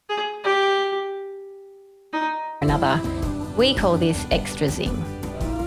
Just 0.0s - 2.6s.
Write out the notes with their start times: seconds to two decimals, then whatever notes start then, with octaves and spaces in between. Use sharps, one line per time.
0.09 G#4
0.44 G4
2.13 D#4